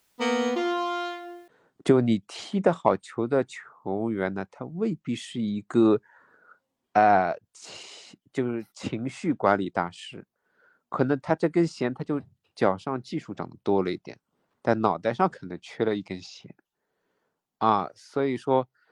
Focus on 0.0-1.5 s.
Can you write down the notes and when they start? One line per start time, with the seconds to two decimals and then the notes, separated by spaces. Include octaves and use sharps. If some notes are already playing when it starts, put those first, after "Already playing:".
0.20 A#3 B3
0.56 F4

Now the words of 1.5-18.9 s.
就你踢得好球的球员呢，他未必是一个，呃，就是情绪管理大师，可能他这根弦他就脚上技术长得多了一点，但脑袋上可能缺了一根弦，啊，所以说